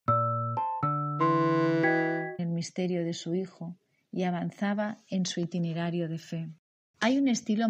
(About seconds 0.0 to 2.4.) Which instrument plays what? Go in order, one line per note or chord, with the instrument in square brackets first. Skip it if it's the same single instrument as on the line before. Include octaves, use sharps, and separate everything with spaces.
[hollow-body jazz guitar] A#2 [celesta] E6
[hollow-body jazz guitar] C5 [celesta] A5
[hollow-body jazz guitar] D3 [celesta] E6
[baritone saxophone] E3 [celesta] C6
[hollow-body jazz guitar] F#4 D#5 [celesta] G5 G#6 B6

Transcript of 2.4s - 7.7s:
el misterio de su Hijo y avanzaba en su itinerario de fe. Hay un estilo